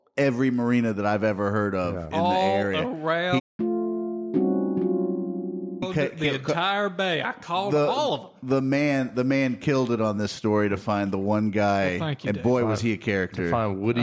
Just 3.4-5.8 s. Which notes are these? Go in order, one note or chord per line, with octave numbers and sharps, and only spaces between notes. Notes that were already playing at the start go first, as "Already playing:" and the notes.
A3 F4
G3 C4 C#4 D#4 F#4
F#3 F4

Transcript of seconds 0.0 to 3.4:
every marina that I've ever heard of in all the area. around